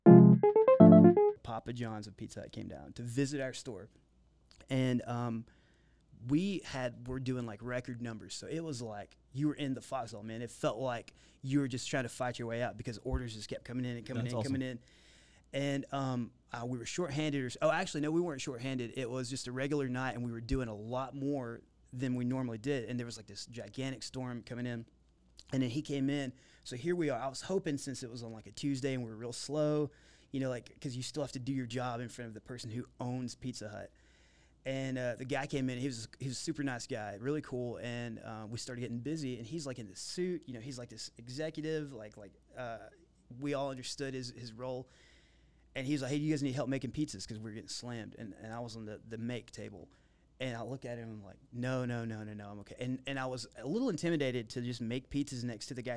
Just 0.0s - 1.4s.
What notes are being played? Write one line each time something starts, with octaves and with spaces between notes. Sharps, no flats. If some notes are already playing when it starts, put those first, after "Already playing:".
C3 F3 G#3 F4
G#4
A4
C5
G#2 F3 A3 D4 E5
E5
F4
G#4